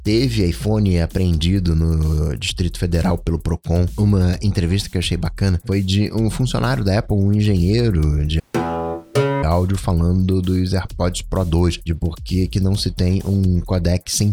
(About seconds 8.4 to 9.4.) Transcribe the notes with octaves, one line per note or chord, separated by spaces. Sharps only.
E2
C#3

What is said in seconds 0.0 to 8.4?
Teve iPhone apreendido no Distrito Federal pelo Procon. Uma entrevista que eu achei bacana foi de um funcionário da Apple, um engenheiro de